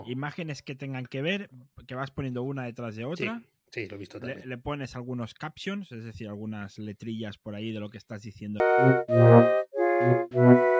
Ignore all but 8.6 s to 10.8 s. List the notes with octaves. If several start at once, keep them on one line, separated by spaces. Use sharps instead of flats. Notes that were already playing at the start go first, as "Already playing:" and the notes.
Already playing: F#4 A#4 D#5 F#5
C3
A#2 G4 C5 D#5
F4 G#4 C#5
B2
B2 F#4 B4 E5